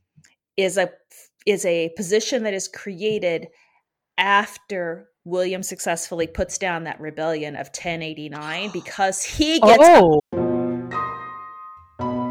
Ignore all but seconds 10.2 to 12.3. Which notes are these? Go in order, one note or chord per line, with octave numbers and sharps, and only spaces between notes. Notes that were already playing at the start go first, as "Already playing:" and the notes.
B2 F3
C6 D#6 A#6
B2 B5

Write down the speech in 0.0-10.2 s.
is a is a position that is created after William successfully puts down that rebellion of 1089 because he gets oh.